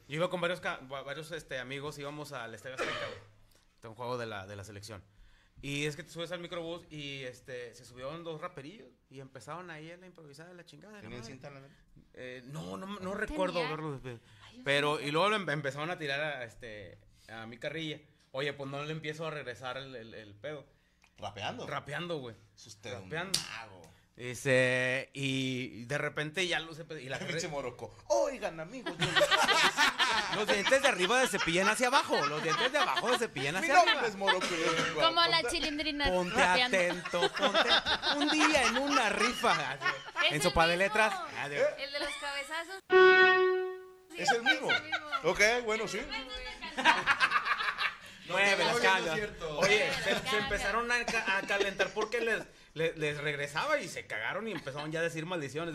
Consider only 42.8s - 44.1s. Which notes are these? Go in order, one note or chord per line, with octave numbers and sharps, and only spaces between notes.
F#4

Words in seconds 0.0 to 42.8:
Yo iba con varios, ca- va- varios este, amigos, íbamos al Estadio Azteca, güey. Este, un juego de la, de la selección. Y es que te subes al microbús y este, se subieron dos raperillos y empezaron ahí a la improvisada, la chingada. de la ¿Tienen madre. Eh, no, no, no recuerdo verlo. pe- Pero, y luego lo em- empezaron a tirar a, este, a mi carrilla. Oye, pues no le empiezo a regresar el, el- el pedo. Rapeando. Rapeando, güey. Es usted un Rapeando. mago. Este, y de repente ya lo sé. Y la Pinche moroco. Oigan, amigos. yo- Los dientes de arriba se cepillan hacia abajo. Los dientes de abajo se cepillan hacia nombre arriba. es Moroco. y Como la chilindrina Ponte rapeando. atento, ponte Un día en una rifa. así, Es En el sopa de mismo. letras. así. El de los cabezazos.